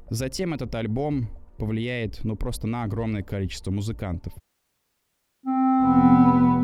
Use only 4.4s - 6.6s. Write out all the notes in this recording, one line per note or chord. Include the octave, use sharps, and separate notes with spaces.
C4
F1 B3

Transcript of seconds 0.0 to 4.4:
Затем этот альбом повлияет, ну, просто на огромное количество музыкантов.